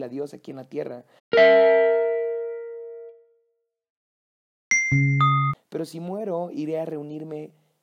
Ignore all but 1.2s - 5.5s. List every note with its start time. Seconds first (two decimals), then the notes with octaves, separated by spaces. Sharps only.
1.33 A#4 E5
4.71 C7
4.92 C#3
5.21 D#6